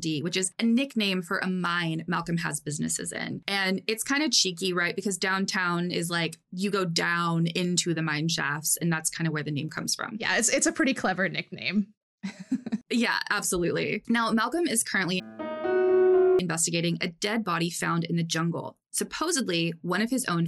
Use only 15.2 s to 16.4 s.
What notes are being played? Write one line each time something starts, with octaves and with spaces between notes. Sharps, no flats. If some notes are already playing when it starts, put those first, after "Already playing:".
Already playing: A2
D#4
F#4
F#4
F4